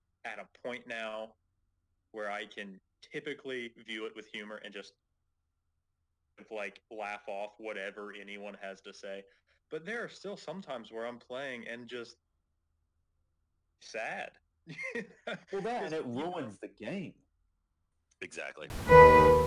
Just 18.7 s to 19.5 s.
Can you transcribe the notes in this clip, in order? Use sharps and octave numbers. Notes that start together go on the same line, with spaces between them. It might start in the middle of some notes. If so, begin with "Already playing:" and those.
D#2 D#3 B4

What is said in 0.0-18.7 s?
at a point now where I can typically view it with humor and just like laugh off whatever anyone has to say. But there are still some times where I'm playing and just sad. well, that and it ruins the game. Exactly.